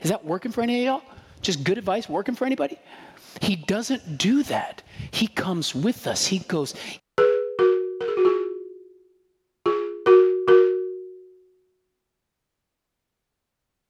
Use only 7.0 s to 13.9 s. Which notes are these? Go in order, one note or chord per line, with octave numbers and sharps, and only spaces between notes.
G#4 B4
F#4 A#4
A#4
G#4
F#4
F4 G#4
F4 G#4
F#4 A#4
F#4 A#4